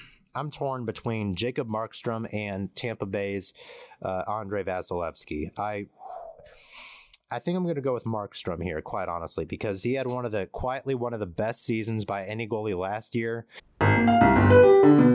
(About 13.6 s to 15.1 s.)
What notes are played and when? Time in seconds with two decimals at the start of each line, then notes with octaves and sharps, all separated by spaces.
13.81 G#1
13.96 A#3
14.08 F5
14.21 C2
14.36 G1
14.50 B4
14.63 G4
14.83 D3
14.98 B2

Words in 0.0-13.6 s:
I'm torn between Jacob Markstrom and Tampa Bay's uh, Andrei Vasilevskiy. I I think I'm going to go with Markstrom here, quite honestly, because he had one of the quietly one of the best seasons by any goalie last year.